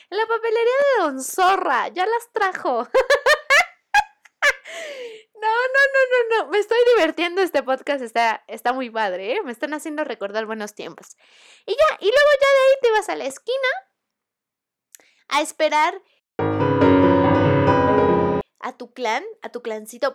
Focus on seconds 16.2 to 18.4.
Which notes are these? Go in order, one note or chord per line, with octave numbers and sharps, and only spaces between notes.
G#1 A#4
C#3 B4
F#2 A#4
F3 B4
G#1
B4
C#3
F2 B4
G#3
A#4
F3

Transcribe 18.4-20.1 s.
a tu clan, a tu clancito.